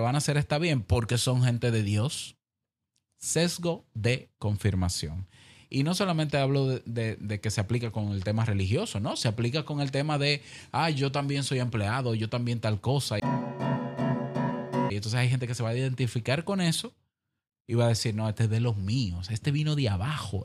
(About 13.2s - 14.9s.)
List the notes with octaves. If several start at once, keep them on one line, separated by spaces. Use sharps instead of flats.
E2 C#3 F#3 A3
E2 C#3 F#3 A3
E2 C#3 F#3 A3
E2 C#3 F#3 A3
C#3 F#3 B3